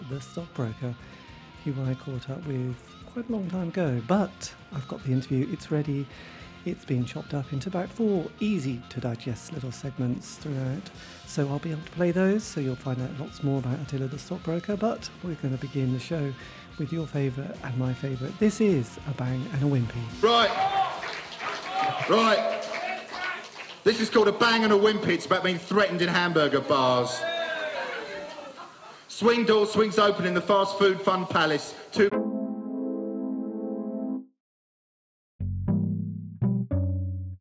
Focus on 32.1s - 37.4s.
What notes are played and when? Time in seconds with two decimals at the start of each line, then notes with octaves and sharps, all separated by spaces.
32.11 G#3 A3 C4 E4
35.40 F#1
35.68 G#2 E3 G3 A#3
36.42 B2 F3 G3
36.71 F#2 C#4 D4